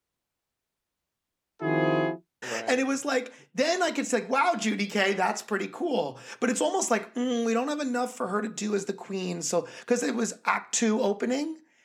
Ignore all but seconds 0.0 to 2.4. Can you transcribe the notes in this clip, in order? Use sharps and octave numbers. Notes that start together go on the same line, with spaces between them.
D#3 F3 C4 E4 F#4 G#4